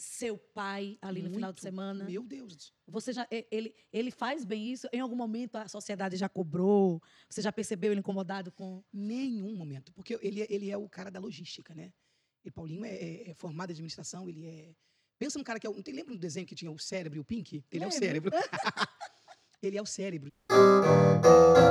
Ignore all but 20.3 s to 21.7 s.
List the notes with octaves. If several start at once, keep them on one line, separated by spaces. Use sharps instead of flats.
G3 G#3 C4 D#4 G4 G#4
G2 A#2 D#3
E2 E3 F3 C5 D#5
E2 A#2 F3 C4 C#4 F4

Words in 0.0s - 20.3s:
seu pai ali no final de Muito. semana. Meu Deus. Você já ele ele faz bem isso? Em algum momento a sociedade já cobrou? Você já percebeu ele incomodado com Nenhum momento. Porque ele, é- ele é o cara da logística, né? E Paulinho é, é- é formado em administração, ele é. Pensa num cara que é. Não tem, lembra do desenho que tinha o cérebro e o Pink? Ele é o cérebro. ele é o cérebro.